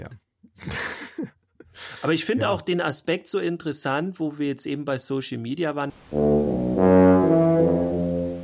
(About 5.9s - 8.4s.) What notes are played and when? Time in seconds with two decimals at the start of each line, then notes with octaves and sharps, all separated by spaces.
6.12 D2
6.44 B1
6.76 F#2
7.23 E3
7.59 F2
7.92 F2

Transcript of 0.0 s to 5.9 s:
Ja. Aber ich finde Ja. auch den Aspekt so interessant, wo wir jetzt eben bei Social Media waren.